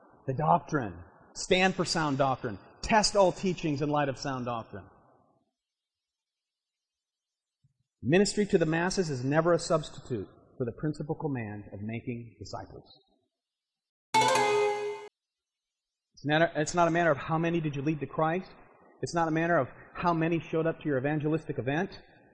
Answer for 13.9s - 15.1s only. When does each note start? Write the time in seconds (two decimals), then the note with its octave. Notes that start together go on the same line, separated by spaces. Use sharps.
14.14 A4
14.21 B4
14.28 C5
14.35 G#4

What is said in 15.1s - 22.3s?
It's not, a, it's not a matter of how many did you lead to Christ. It's not a matter of how many showed up to your evangelistic event.